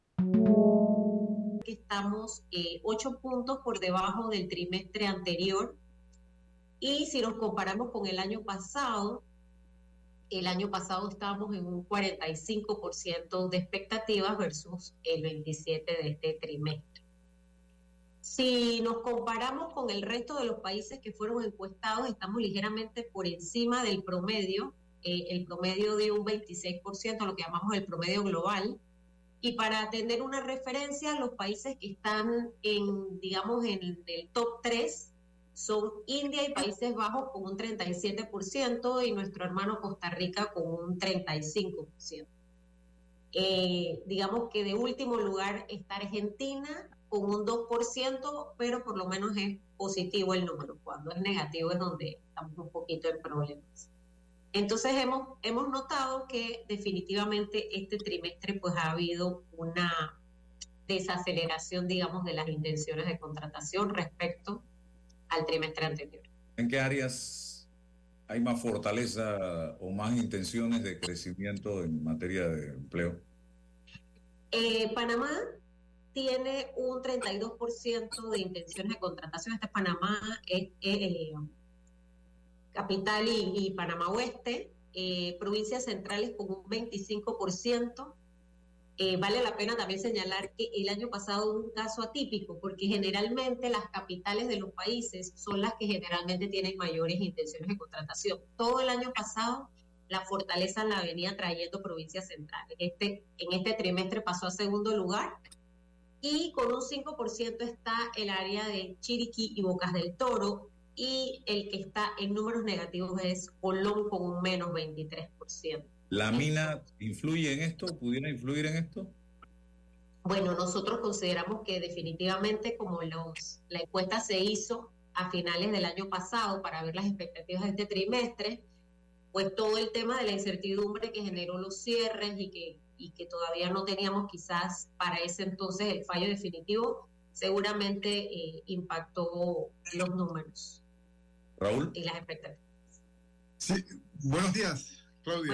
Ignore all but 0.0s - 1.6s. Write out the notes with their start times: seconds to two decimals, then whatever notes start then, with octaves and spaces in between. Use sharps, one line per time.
0.19 F#3
0.34 A3
0.46 G#3